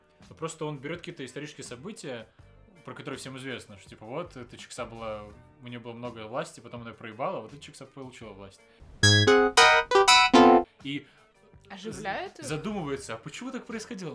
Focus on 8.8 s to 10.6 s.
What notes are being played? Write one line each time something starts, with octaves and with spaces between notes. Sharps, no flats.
G#2 G#6 B6
C4 G#4 F#5
A#4 D#5 F#5 G5 B5 D#6
G4 B4
F#5 B5 D#6 E6 D7
B3 C4 F4 A4